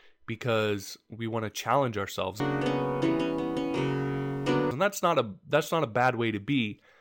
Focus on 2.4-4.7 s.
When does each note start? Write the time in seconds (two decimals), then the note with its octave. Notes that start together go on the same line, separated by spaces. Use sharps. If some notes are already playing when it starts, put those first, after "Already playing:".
Already playing: C#3 F#3 A#3 D4 F#4
2.61 B3 C#4
3.02 E3 G3 B3 C#4
3.19 C#4
3.38 B3
3.57 C#4
3.74 C#3 F#3 A#3
4.46 D3 F#3 A#3 B3 D4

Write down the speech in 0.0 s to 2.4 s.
because we want to challenge ourselves.